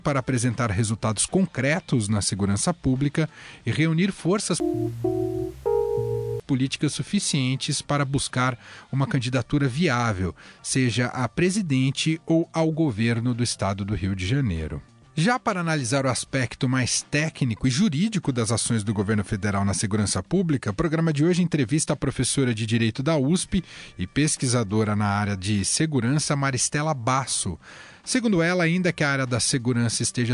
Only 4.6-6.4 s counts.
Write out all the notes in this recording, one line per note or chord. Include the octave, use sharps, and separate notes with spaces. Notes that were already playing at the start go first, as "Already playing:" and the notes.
Already playing: C2 D#4 F4
A#2
C2 E4 F#4
C2
C2 G#4 A#4
A#2